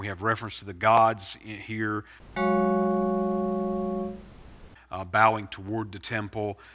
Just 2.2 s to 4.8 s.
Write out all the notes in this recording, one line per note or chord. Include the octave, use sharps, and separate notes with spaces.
F#3 G#3 F#4 C#5 F5 C#6